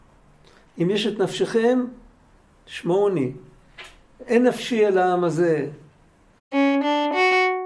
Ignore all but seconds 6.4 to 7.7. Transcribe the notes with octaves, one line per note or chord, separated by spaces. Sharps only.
C#4
D4
F#4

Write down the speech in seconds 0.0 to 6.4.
אם יש את נפשכם, שמעוני. אין נפשי על העם הזה.